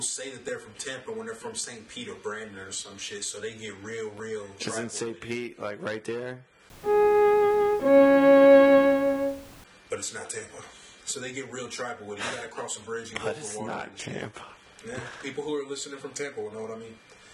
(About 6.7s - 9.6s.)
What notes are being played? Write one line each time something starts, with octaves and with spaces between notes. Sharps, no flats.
G#4
C#4 C#5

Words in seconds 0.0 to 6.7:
say that they're from Tampa when they're from St. Pete or Brandon or some shit, so they get real, real Isn't. St. Pete like right there?